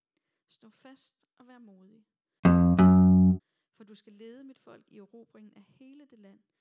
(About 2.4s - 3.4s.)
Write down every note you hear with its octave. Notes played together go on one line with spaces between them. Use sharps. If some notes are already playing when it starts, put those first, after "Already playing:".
F2
F#2